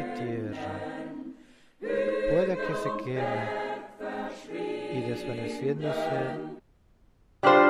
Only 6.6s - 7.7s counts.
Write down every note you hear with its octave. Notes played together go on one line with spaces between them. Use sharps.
G3 D4 F4 C5